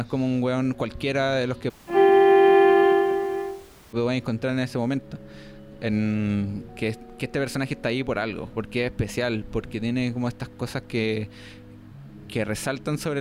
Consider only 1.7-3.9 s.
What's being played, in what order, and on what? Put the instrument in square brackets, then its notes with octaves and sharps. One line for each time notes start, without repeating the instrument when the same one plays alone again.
[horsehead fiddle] F4 G4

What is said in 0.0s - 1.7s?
es como un weón cualquiera de los que